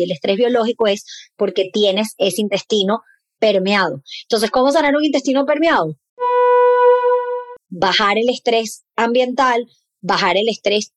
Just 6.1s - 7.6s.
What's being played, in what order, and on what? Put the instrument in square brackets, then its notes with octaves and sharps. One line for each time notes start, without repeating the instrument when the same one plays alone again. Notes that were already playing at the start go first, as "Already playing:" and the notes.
[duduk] B4